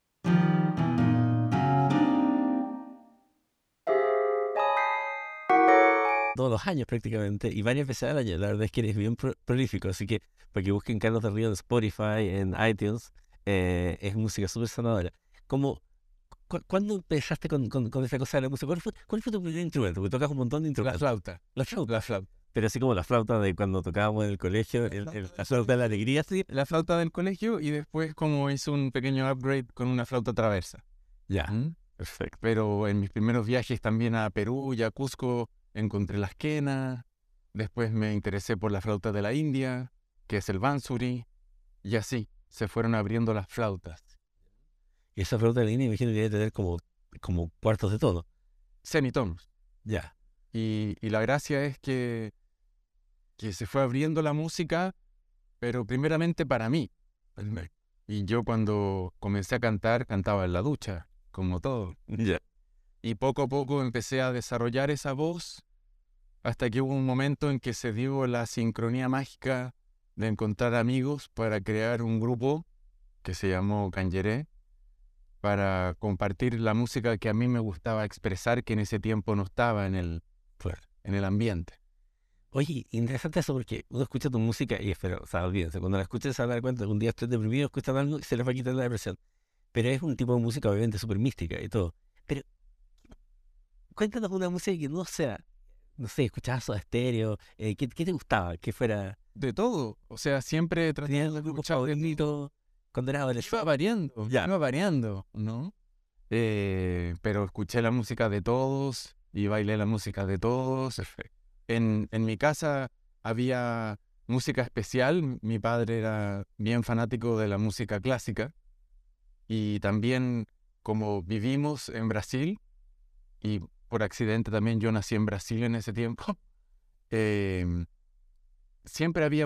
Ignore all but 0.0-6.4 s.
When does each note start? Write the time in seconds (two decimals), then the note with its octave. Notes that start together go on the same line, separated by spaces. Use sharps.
0.24 D#3 F3 G3
0.77 B2 E3
0.98 A#2 D#4
1.51 C#3 F#3 C#4
1.90 G3 A#3 C4 D4 D#4
3.87 G4 G#4 C5 E5 F5
4.55 C#5 D#5 G#5 A5 B5 D#6
4.77 D#6 G6 B6 C7
5.49 E4 F#4 A#4 F#5 D6 B6
5.68 A4 C#5 A#5 D6 A#6 C#7
6.05 G#5 D7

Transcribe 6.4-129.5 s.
todos los años prácticamente y varias veces al año. La verdad es que eres bien pro prolífico, así que para que busquen Carlos del Río en Spotify, en iTunes, eh, es música súper sanadora. Como, cu ¿Cuándo empezaste con, con, con, esa cosa de la música? ¿Cuál fue, ¿Cuál fue, tu primer instrumento? Porque tocas un montón de instrumentos. La flauta. La flauta. La flauta. Pero así como la flauta de cuando tocábamos en el colegio, el, el, la flauta de la alegría, sí. La flauta del colegio y después como hice un pequeño upgrade con una flauta traversa. Ya. ¿Mm? Perfecto. Pero en mis primeros viajes también a Perú y a Cusco encontré las quenas. Después me interesé por la flauta de la India, que es el bansuri. Y así se fueron abriendo las flautas. Y esa flauta de me imagino que debe tener como, como cuartos de tono. Semitonos. Ya. Y, y la gracia es que, que se fue abriendo la música, pero primeramente para mí. Y yo cuando comencé a cantar, cantaba en la ducha, como todo. Ya. Y poco a poco empecé a desarrollar esa voz hasta que hubo un momento en que se dio la sincronía mágica de encontrar amigos para crear un grupo que se llamó Canyeré para compartir la música que a mí me gustaba expresar que en ese tiempo no estaba en el, en el ambiente. Oye, interesante eso porque uno escucha tu música y espero, o sea, olvídense, cuando la escuches se van a dar cuenta que un día estoy deprimido, escuchan algo y se les va a quitar la depresión. Pero es un tipo de música obviamente súper mística y todo. Pero cuéntanos una música que no sea, no sé, escuchabas a estéreo, eh, ¿qué, ¿qué, te gustaba? Que fuera... De todo, o sea, siempre ¿Tenías algún grupo favorito cuando eras adolescente? Iba variando, iba variando, ¿no? Eh, pero escuché la música de todos y bailé la música de todos. En, en mi casa había música especial, mi padre era bien fanático de la música clásica y también como vivimos en Brasil y por accidente también yo nací en Brasil en ese tiempo, eh, siempre había